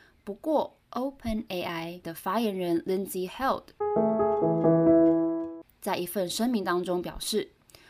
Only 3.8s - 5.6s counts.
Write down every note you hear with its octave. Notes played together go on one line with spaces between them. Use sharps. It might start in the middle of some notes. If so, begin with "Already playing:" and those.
Already playing: G#4
A3
G#4
E3
E3
E4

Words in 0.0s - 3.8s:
不过，OpenAI 的发言人 Lindsay Held